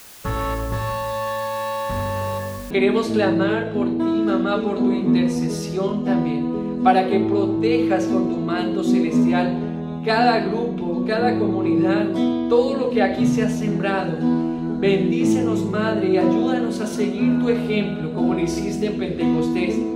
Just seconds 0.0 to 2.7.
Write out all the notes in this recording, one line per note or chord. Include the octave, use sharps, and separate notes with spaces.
A1 A4 C#5
A2 C#5 A5
G1